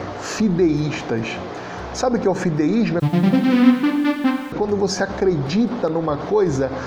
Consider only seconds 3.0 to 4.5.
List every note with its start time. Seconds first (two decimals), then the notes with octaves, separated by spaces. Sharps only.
3.02 D3
3.13 F3
3.23 G3
3.33 C4
3.43 C4
3.52 B3
3.63 C4
3.83 D4
4.04 D4
4.24 C4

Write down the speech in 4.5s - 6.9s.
É quando você acredita numa coisa,